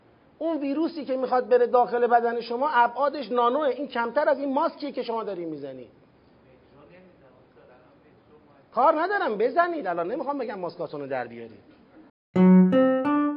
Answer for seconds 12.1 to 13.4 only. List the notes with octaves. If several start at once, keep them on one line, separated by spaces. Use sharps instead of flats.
F#3
C4
D4